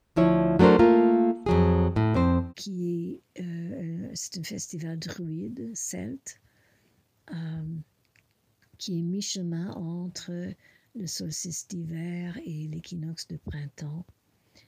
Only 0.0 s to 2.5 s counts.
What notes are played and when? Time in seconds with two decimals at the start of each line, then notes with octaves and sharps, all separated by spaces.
0.16 D2 F3 E4 C#5
0.59 F#3 A3 D4 A#4 C5
0.79 A3 A#3 F4 A#4
1.46 F2 F#3 G#4
1.96 A2
2.14 F2 C4 C5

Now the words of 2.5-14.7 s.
qui est, c'est un festival druide, celte, euh, qui est mi-chemin entre le solstice d'hiver et l'équinoxe de printemps.